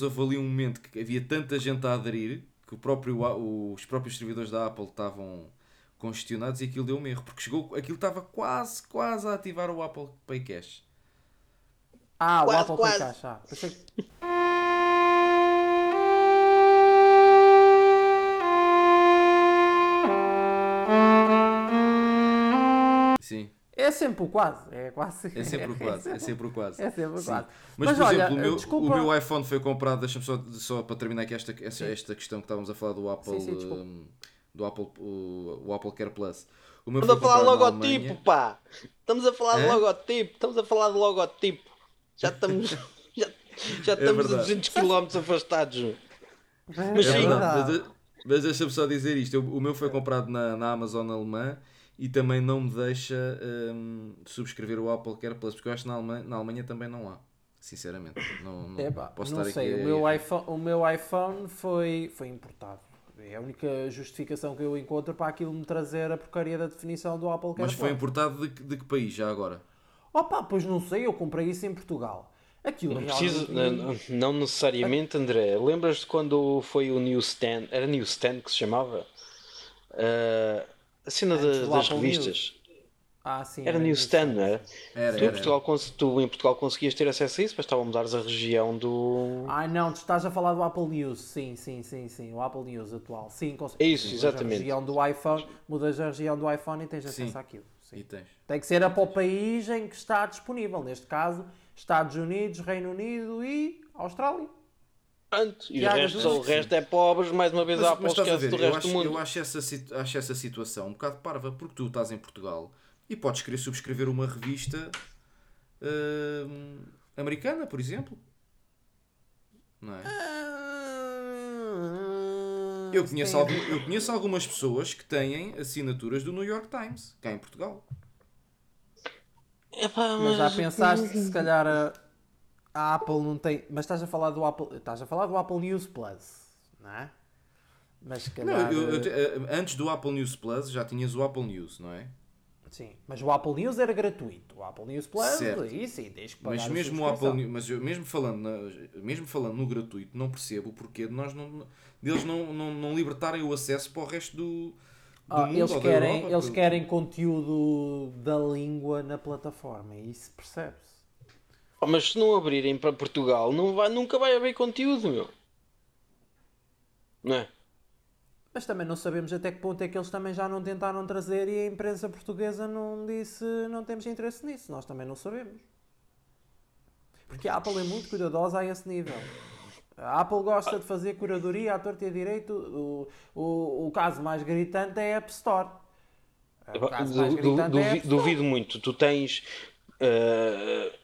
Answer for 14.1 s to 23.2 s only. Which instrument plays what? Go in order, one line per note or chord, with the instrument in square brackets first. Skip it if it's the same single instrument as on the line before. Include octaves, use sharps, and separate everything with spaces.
[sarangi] F4
G4
F4
G3
A3
A3
A#3
C4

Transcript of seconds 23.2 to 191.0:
Sim. É sempre o quase, é quase. É sempre o quase, é sempre o quase. É sempre o quase. Mas, Mas, por olha, exemplo, o meu, desculpa... o meu iPhone foi comprado, deixa-me só, só para terminar aqui esta, esta, esta questão que estávamos a falar do Apple, sim, sim, um, do Apple, o, o Apple Care Plus. Estamos a falar de logotipo, pá. Estamos a falar é? de logotipo. Estamos a falar de logotipo. Já estamos, já, já é estamos é a 200 km afastados. Mas é sim. Mas, mas deixa-me só dizer isto. o meu foi comprado na, na Amazon alemã e também não me deixa um, subscrever o Apple Care Plus, porque eu acho que na Alemanha, na Alemanha também não há. Sinceramente, não, não Epá, posso não estar sei. aqui. O meu, iPhone, o meu iPhone foi, foi importado. É a única justificação que eu encontro para aquilo me trazer a porcaria da definição do Apple Mas foi importado de, de que país já agora? Opa, pois não sei, eu comprei isso em Portugal. Aquilo não, precisa, não, não, necessariamente, André. Lembras-te quando foi o Newsstand? Era Newsstand que se chamava? Uh, a cena de, das revistas. Ah, sim, era Newsstand, não era? era, tu, era, Portugal, tu, em Portugal conseguias ter acesso a isso, mas estava a mudar a região do. Ah, não, tu estás a falar do Apple News, sim, sim, sim, sim, o Apple News atual. Sim, consegues. É isso, exatamente. A região do iPhone, mudas a região do iPhone e tens acesso sim. àquilo. Sim. E tens. Tem que ser para o país em que está disponível, neste caso, Estados Unidos, Reino Unido e Austrália. Pronto, e, o resto, o resto é pobres, mais uma vez, mas, há mas do resto acho, do mundo. Eu acho essa, acho essa situação um bocado parva, porque tu estás em Portugal e podes querer subscrever uma revista uh, americana, por exemplo. Não é? Eu conheço, algum, eu conheço algumas pessoas que têm assinaturas do New York Times, cá em Portugal. Epá, mas... mas já pensaste que se calhar a, a, Apple não tem. Mas estás a falar do Apple. Estás a falar do Apple News Plus, não é? Mas se calhar. Não, eu, eu, eh, antes do Apple News Plus já tinhas o Apple News, não é? Sim, mas o Apple News era gratuito. O Apple News Plus, certo. aí sim, tens que pagar Mas mesmo o Apple News, mas eu, mesmo falando, na, mesmo falando no gratuito, não percebo o porquê de nós não, deles não, não, não libertarem o acesso para o resto do, do ah, mundo, eles querem, Europa, eles querem conteúdo da língua na plataforma, e isso percebe-se. Oh, mas se não abrirem para Portugal, não vai, nunca vai haver conteúdo, meu. Não é? Mas também não sabemos até que ponto é que eles também já não tentaram trazer e a imprensa portuguesa não disse não temos interesse nisso. Nós também não sabemos. Porque a Apple é muito cuidadosa a esse nível. A Apple gosta de fazer curadoria à torta e a direito. O, o, o caso mais gritante é a App Store. O caso mais gritante du, du, é App Store. Duvido muito. Tu tens. Uh,